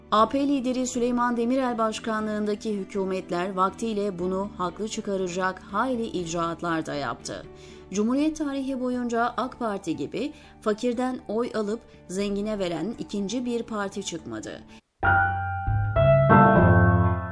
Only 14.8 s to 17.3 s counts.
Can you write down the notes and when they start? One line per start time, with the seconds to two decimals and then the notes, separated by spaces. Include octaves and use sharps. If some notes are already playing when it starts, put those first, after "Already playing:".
15.03 F#2 G5 F6 F#6
15.67 G#2
15.96 G2 C#3 E5
16.29 C2 A#2 A3 F5 E6
16.55 F2 G#2 E4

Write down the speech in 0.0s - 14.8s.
AP lideri Süleyman Demirel başkanlığındaki hükümetler vaktiyle bunu haklı çıkaracak hayli icraatlar da yaptı. Cumhuriyet tarihi boyunca AK Parti gibi fakirden oy alıp zengine veren ikinci bir parti çıkmadı.